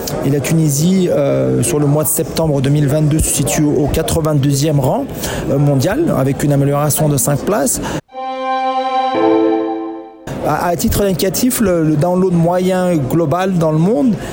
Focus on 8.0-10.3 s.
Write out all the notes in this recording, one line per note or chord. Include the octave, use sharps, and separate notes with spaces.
C4 G5
E4 A4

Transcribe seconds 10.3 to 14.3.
À, titre indicatif, le, download moyen global dans le monde